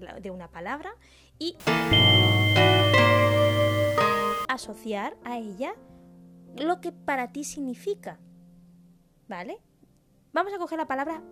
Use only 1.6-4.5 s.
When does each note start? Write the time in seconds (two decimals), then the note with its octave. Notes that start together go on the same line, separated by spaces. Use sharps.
1.67 E3 A#3 A4
1.91 G#2 B2 F#3 C7 G7
2.56 E3 F#4 D5
2.93 A#3 C5 B6
3.98 G#3 A#4 D#6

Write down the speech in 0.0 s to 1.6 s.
de, de una palabra y